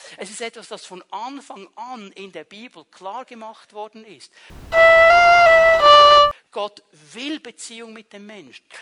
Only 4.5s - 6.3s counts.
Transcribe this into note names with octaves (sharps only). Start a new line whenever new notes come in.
E5
F5
E5
D5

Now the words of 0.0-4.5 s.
Es ist etwas, das von Anfang an in der Bibel klar gemacht worden ist.